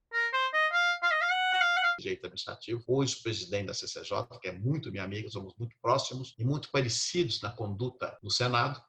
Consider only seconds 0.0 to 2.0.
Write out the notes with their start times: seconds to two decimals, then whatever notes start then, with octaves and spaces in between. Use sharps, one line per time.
0.13 A#4
0.33 C5
0.53 D#5
0.72 F5
1.02 F5
1.11 D#5
1.21 F5
1.32 F#5
1.53 F#5
1.61 F5
1.77 F#5
1.83 F5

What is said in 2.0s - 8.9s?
direito administrativo, hoje presidente da CCJ, que é muito minha amiga, somos muito próximos e muito parecidos na conduta no Senado.